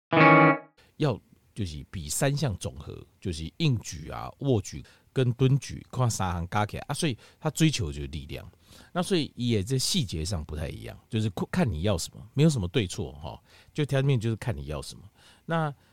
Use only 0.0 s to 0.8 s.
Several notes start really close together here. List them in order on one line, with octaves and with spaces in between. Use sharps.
E3 D#3 C#4